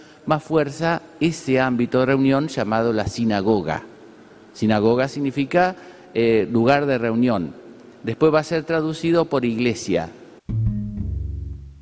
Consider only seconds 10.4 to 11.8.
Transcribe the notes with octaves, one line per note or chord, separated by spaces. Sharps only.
A2
G#3
C#2 F#2